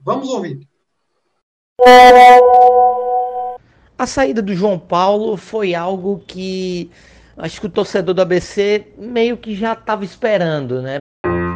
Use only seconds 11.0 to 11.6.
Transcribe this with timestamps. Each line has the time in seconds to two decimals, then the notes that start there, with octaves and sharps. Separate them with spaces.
11.24 F2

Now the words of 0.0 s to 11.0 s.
Vamos ouvir. A saída do João Paulo foi algo que acho que o torcedor do ABC meio que já estava esperando, né?